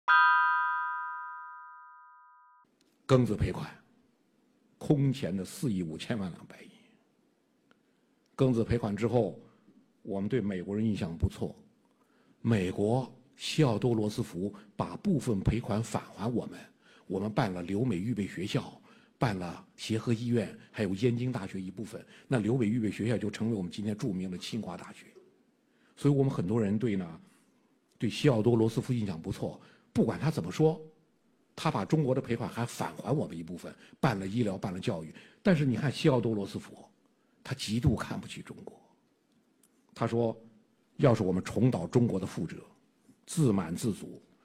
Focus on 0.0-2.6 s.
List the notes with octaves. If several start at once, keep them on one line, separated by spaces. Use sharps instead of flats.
B5 D#6 F6 G6